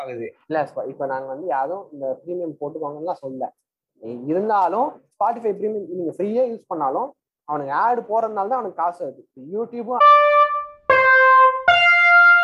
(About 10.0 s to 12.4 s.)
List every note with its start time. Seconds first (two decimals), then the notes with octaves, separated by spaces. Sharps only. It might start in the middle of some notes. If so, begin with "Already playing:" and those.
Already playing: D5
10.90 C5
11.68 F5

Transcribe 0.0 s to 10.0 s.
ஆகுது. இல்ல இப்ப நாங்க வந்து யாரும் இந்த பிரீமியம் போட்டுக்கோங்கலாம் சொல்ல இருந்தாலும் ஸ்பாட்டிஃபை பிரீமியம் நீங்க ஃப்ரீயா யூஸ் பண்ணாலும் அவனுக்கு ஆடு போறதுனால தான் அவனுக்கு காசு வருது. யூடியூபும்